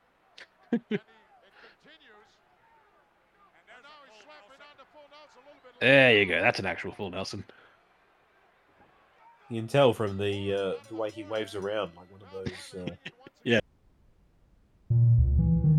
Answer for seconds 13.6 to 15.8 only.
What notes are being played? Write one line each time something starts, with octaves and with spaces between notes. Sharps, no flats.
A#2
C#2
E3
D#3